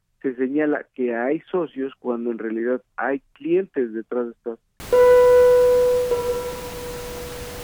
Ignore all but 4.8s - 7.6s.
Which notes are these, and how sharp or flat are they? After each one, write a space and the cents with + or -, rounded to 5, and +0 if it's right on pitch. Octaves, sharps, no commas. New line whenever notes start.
B4 +5
B4 -20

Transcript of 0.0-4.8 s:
se señala que hay socios cuando en realidad hay clientes detrás de estas